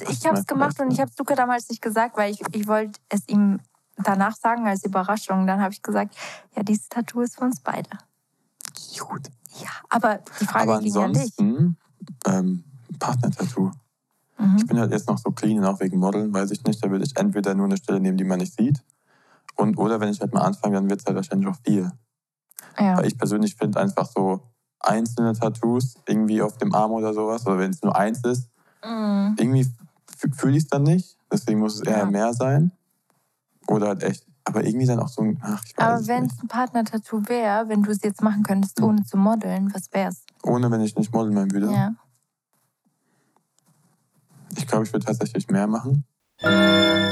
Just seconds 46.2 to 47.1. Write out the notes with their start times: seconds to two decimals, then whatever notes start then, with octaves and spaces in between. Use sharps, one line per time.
46.44 G2 E3 D#5 F6 A6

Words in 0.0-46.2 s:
Ich habe es gemacht und ich habe es Luca damals nicht gesagt, weil ich, ich wollte es ihm danach sagen als Überraschung. Dann habe ich gesagt, ja, dieses Tattoo ist für uns beide. Gut. Ja, aber die Frage Aber ging ja ansonsten, ähm, Partner-Tattoo. Mhm. Ich bin halt jetzt noch so clean, auch wegen Modeln, weiß ich nicht. Da würde ich entweder nur eine Stelle nehmen, die man nicht sieht. Und oder wenn ich halt mal anfange, dann wird es halt wahrscheinlich auch viel. Ja. Weil ich persönlich finde einfach so einzelne Tattoos irgendwie auf dem Arm oder sowas, oder wenn es nur eins ist, Mhm. irgendwie fühle ich es dann nicht. Deswegen muss es eher Ja. mehr sein. Oder halt echt, aber irgendwie dann auch so ein, ach, ich weiß Aber wenn es ein Partner-Tattoo wäre, wenn du es jetzt machen könntest, ohne zu modeln, was wär's? Ohne, wenn ich nicht modeln würde. Ja. Ich glaube, ich würde tatsächlich mehr machen.